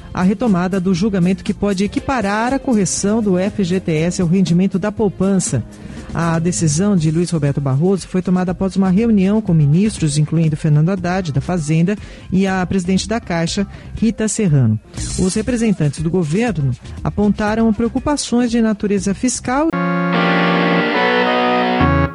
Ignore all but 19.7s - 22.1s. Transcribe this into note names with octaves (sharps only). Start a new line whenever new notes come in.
F3 C#4
A#3 D4 G4
F#3 B3 A4 B4 C#5
D#5
E2 C#3 C#4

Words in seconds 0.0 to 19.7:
a retomada do julgamento que pode equiparar a correção do FGTS ao rendimento da poupança. A decisão de Luiz Roberto Barroso foi tomada após uma reunião com ministros, incluindo Fernando Haddad, da Fazenda, e a presidente da Caixa, Rita Serrano. Os representantes do governo apontaram preocupações de natureza fiscal